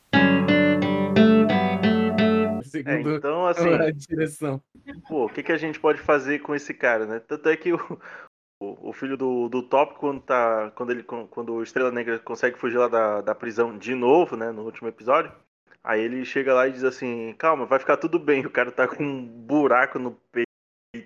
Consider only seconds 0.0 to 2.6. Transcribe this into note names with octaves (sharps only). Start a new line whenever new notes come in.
G2 D3 F#3 C#4
D4
G3
A3
G2 F#3 B3
A3
A3